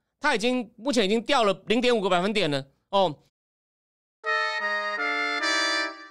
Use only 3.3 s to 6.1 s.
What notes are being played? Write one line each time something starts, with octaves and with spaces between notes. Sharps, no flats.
A4 D#5
G#3 D#5 A#5
D4 A4 F5
D#4 E4 G4 D5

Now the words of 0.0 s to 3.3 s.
他已经目前已经掉了零点五个百分点了哦。